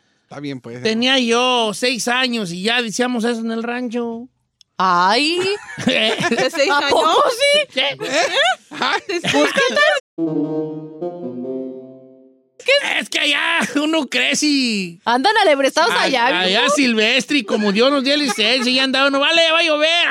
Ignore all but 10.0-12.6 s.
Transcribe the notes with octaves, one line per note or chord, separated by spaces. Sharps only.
E3
D#3
D3
D#3
F3
B2
C3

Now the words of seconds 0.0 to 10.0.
Está bien, pues. Tenía yo seis años y ya decíamos eso en el rancho. ¡Ay! ¿Qué? ¿De seis ¿A poco sí? ¿Qué? Pues, ¿qué tal?